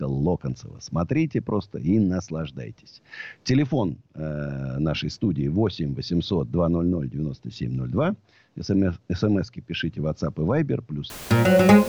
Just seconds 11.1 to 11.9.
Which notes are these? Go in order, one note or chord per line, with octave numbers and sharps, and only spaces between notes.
A#2
F#3
F#3
G#3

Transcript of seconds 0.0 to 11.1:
Локонцева. Смотрите просто и наслаждайтесь. Телефон э, нашей студии 8 800 200 9702. СМС, смски пишите WhatsApp и Viber. Плюс